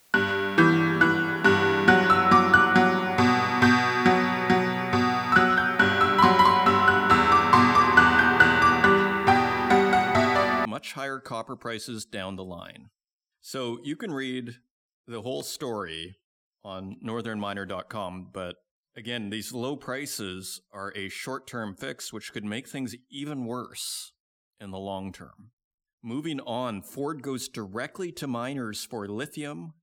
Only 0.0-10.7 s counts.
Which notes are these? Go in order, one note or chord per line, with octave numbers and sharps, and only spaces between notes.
G2 F#6
E3 G6
E3 F#6
G2 F#6
F#3 F#6
E6
F#3 D6
F#6
F#3
B2
B2 G6
F#3
F#3
B2
E6
F#3 F#6
G6
G2 F#6
E6
B5
F#3 C6
B5
C6
G2 E6
F#6
E2 E6
D6
B2 C6
D6
E2 F#6
G6
E2 F#6
D6
G3 F#6
B2 G5
G3 F#5
F#5
B2 E5
D5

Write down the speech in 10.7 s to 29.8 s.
much higher copper prices down the line. So you can read the whole story on northernminer.com, but again, these low prices are a short term fix, which could make things even worse in the long term. Moving on, Ford goes directly to miners for lithium